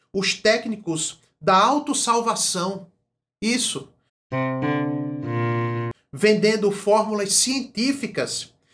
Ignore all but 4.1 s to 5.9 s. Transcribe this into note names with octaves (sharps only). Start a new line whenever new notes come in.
C3
D3
A#2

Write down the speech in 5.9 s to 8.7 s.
vendendo fórmulas científicas